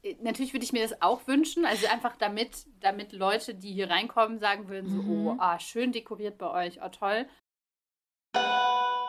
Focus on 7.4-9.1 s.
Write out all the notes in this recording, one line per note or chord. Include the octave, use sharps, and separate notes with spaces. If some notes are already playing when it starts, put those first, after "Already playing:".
B4 F#5